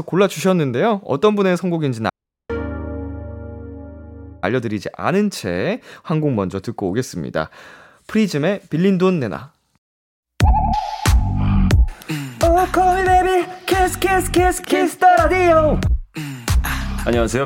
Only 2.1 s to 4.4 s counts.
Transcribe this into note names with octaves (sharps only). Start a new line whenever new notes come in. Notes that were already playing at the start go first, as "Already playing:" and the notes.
D#2 G#2 C#4 A#4 D5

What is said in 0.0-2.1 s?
골라 주셨는데요 어떤 분의 선곡인지는